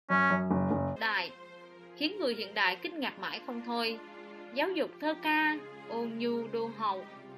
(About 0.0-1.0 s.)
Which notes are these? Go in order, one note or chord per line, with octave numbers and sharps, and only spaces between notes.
F#2 C#4
F#2
F#1
F#1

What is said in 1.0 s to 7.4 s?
đại khiến người hiện đại kinh ngạc mãi không thôi. Giáo dục thơ ca, ôn nhu đô hậu,